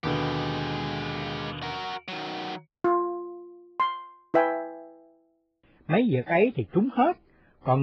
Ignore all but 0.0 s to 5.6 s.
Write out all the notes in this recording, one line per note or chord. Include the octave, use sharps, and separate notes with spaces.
D#2 B2 D3 G#3 G4
F#4 A#4
D#3 F#3
F4
C6
E4 B4 E5 G5 G#5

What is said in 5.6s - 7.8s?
Mấy việc ấy thì trúng hết, còn